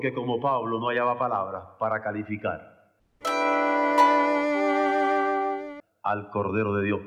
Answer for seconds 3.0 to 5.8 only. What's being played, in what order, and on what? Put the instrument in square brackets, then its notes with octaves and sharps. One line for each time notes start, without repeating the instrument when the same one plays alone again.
[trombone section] B1 E4 B4 [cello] D4 [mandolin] E5 G5
[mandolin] G#5 A5 B5
[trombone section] G4